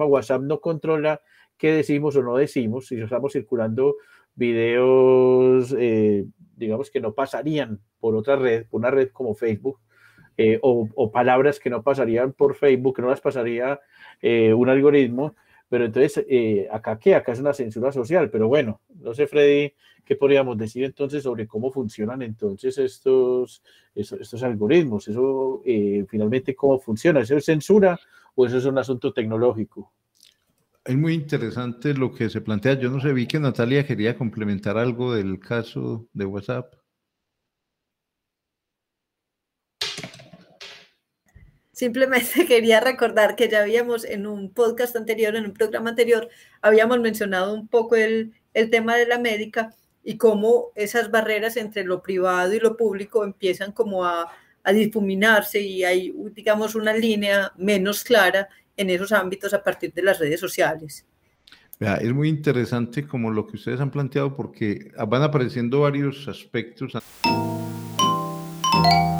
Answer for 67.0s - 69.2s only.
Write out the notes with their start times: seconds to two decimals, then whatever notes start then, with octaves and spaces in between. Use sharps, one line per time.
67.24 A2 E3 A#3 E4 G4 A#5
67.98 E3 G3 D4 C6
68.64 C6
68.72 E2 E3 G3 A#5
68.84 F5
68.91 G5